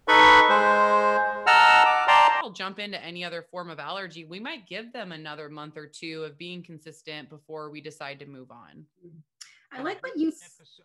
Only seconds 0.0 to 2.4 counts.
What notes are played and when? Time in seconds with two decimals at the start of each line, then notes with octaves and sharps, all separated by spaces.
0.08 D#4 A4 B4 B5 C#6
0.49 G#3 C5
1.47 D#5 F#5 A5 A#5 E6 F6
1.86 D6
2.08 D5 G5 A5 A#5 C6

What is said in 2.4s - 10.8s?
I'll jump into any other form of allergy, we might give them another month or two of being consistent before we decide to move on. Mm-hmm. I like what you. Which episode-